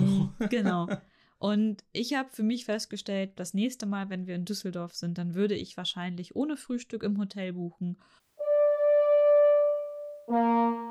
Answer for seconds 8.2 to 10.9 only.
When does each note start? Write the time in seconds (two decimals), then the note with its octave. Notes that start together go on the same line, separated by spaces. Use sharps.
8.41 D5
10.29 A#3